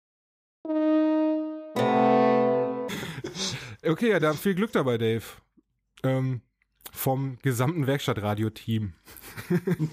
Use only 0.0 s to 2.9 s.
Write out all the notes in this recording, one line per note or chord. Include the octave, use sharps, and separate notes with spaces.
D#4
C3 A3 B3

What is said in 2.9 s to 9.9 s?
okay, ja, dann viel Glück dabei, Dave. Ähm, vom gesamten Werkstattradio-Team.